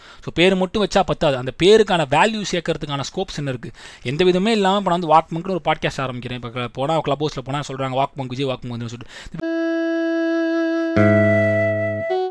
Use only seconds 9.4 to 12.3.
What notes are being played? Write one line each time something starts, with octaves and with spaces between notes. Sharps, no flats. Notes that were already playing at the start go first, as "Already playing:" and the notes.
E4
G#2 E5
F#4